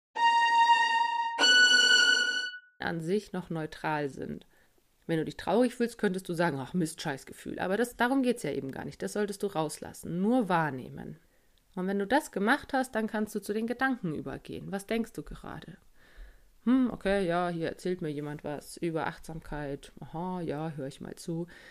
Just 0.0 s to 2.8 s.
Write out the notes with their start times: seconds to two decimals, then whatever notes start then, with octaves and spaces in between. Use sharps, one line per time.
0.18 A#5
1.40 F#6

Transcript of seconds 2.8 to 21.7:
an sich noch neutral sind. Wenn du dich traurig fühlst, könntest du sagen, ach Mist, Scheißgefühl. Aber das, darum geht es ja eben gar nicht. Das solltest du rauslassen. Nur wahrnehmen. Und wenn du das gemacht hast, dann kannst du zu den Gedanken übergehen. Was denkst du gerade? hm, okay, ja, hier erzählt mir jemand was über Achtsamkeit. Aha, ja, höre ich mal zu.